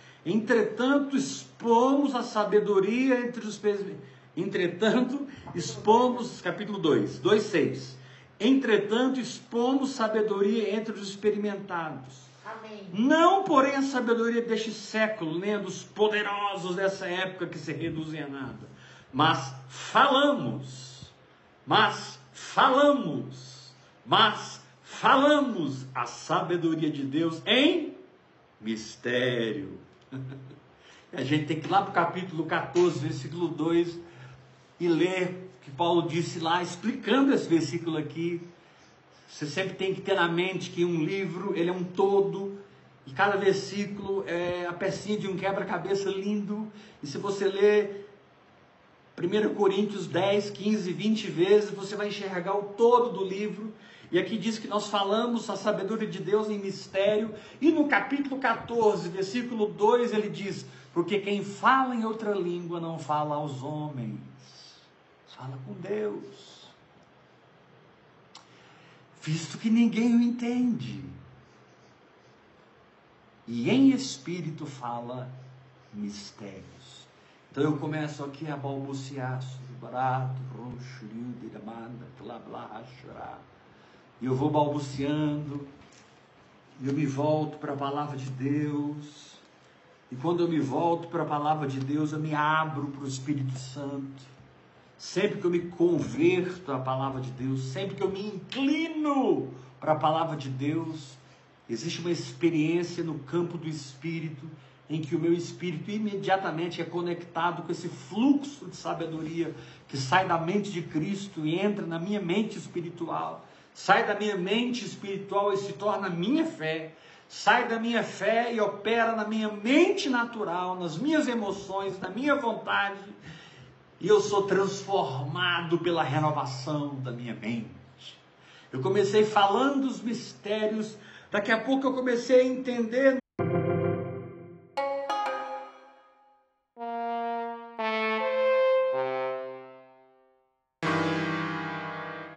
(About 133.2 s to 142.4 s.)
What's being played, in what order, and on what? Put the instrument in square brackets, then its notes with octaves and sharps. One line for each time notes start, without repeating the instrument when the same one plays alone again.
[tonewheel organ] G#2 C3 E3 F3 F4 G4
[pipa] C#4
G#4
C3
[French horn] A#3
A3
C5
C3
[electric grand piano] G2 D#3 E3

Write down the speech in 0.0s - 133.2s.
Entretanto, expomos a sabedoria entre os Entretanto, expomos, capítulo 2, 2, 6. Entretanto, expomos sabedoria entre os experimentados. Amém. Não, porém, a sabedoria deste século, nem a dos poderosos dessa época que se reduzem a nada. Mas falamos, mas falamos, mas falamos a sabedoria de Deus em mistério. a gente tem que ir lá para o capítulo 14, versículo 2 e ler o que Paulo disse lá, explicando esse versículo aqui. Você sempre tem que ter na mente que um livro, ele é um todo, e cada versículo é a pecinha de um quebra-cabeça lindo. E se você ler 1 Coríntios 10, 15, 20 vezes, você vai enxergar o todo do livro. E aqui diz que nós falamos a sabedoria de Deus em mistério. E no capítulo 14, versículo 2, ele diz: Porque quem fala em outra língua não fala aos homens, fala com Deus visto que ninguém o entende. E em espírito fala mistérios. Então eu começo aqui a balbuciar barato, demanda, blá blá, chorar. E eu vou balbuciando, e eu me volto para a palavra de Deus. E quando eu me volto para a palavra de Deus, eu me abro para o Espírito Santo sempre que eu me converto à palavra de Deus, sempre que eu me inclino para a palavra de Deus, Existe uma experiência no campo do espírito em que o meu espírito imediatamente é conectado com esse fluxo de sabedoria que sai da mente de Cristo e entra na minha mente espiritual, sai da minha mente espiritual e se torna minha fé, sai da minha fé e opera na minha mente natural, nas minhas emoções, na minha vontade, e eu sou transformado pela renovação da minha mente. Eu comecei falando dos mistérios Daqui a pouco eu comecei a entender,